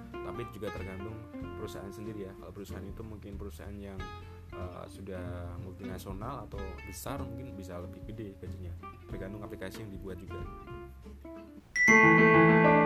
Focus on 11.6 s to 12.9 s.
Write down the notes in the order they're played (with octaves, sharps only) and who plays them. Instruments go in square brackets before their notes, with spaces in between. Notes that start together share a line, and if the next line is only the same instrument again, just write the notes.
[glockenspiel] B6
[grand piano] A3 [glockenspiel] C7
[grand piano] E3
A3
E3
A3
D4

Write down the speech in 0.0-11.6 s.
Tapi juga tergantung perusahaan sendiri ya. Kalau perusahaan itu mungkin perusahaan yang uh, sudah multinasional atau besar mungkin bisa lebih gede gajinya. Tergantung aplikasi yang dibuat juga